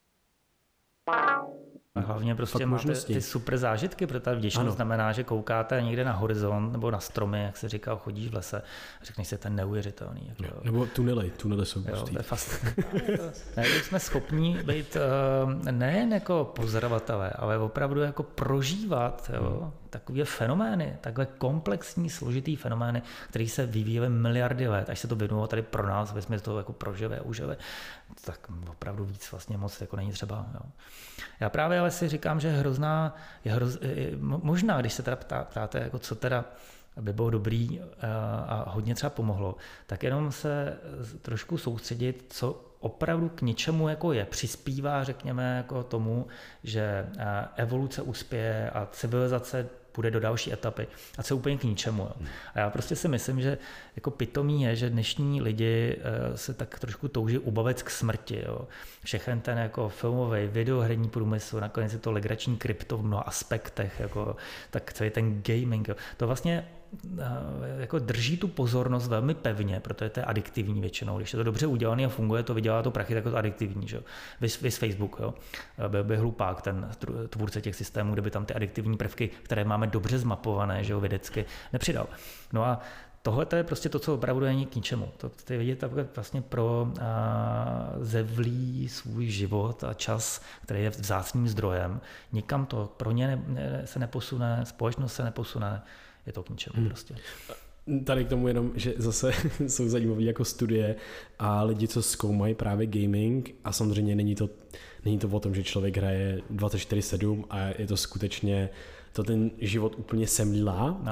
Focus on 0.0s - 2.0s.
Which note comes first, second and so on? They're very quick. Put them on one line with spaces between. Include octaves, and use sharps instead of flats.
E3 A#3 D3 G4 C#4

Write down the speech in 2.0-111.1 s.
A hlavně prostě máte možnosti. ty super zážitky, protože ta vděčnost ano. znamená, že koukáte někde na horizont nebo na stromy, jak se říká, chodíš v lese, a řekneš si, ten neuvěřitelný. Jako, jo. Nebo tunely, tunely jsou jo, to je fast. ne, jsme schopni být uh, nejen jako pozorovatelé, ale opravdu jako prožívat jo, hmm. Takové fenomény, takové komplexní, složitý fenomény, které se vyvíjely miliardy let, až se to vyvinulo tady pro nás, aby jsme to jako prožili, užili, tak opravdu víc vlastně moc jako není třeba. Jo. Já právě ale si říkám, že hrozná, je hroz, možná, když se teda ptáte, jako co teda by bylo dobrý eh, a hodně třeba pomohlo, tak jenom se trošku soustředit, co opravdu k něčemu jako je, přispívá, řekněme, jako tomu, že eh, evoluce uspěje a civilizace půjde do další etapy a co úplně k ničemu. Jo. A já prostě si myslím, že jako pitomí je, že dnešní lidi eh, se tak trošku touží ubavit k smrti. Jo. Všechen ten jako filmový, videoherní průmysl, nakonec je to legrační krypto v mnoha aspektech, jako, tak celý ten gaming. Jo. To vlastně jako drží tu pozornost velmi pevně, protože to je adiktivní většinou. Když je to dobře udělané a funguje to, vydělá to prachy, tak je to adiktivní. Že? Vys, vys Facebook, jo? Eh, byl by hlupák ten tvůrce těch systémů, kdyby tam ty adiktivní prvky, které máme dobře zmapované, že jo, vědecky, nepřidal. No a Tohle to je prostě to, co opravdu není k ničemu. To ty vidět vlastně pro a, zevlí svůj život a čas, který je vzácným zdrojem. Nikam to pro ně ne, ne, se neposune, společnost se neposune je to k ničemu hmm. prostě. Tady k tomu jenom, že zase jsou zajímavé jako studie a lidi, co zkoumají právě gaming a samozřejmě není to, není to o tom, že člověk hraje 24-7 a je to skutečně to ten život úplně semlílá, no.